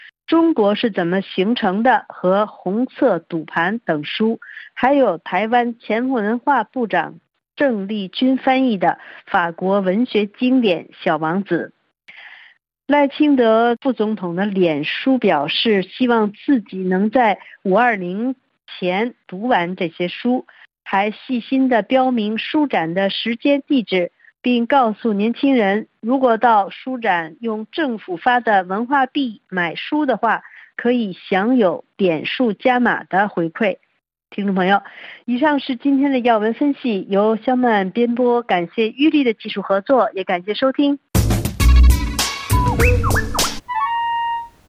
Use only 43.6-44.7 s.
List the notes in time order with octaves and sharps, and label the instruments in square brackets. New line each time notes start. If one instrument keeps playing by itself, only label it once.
[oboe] B5
A5
C#6
A#5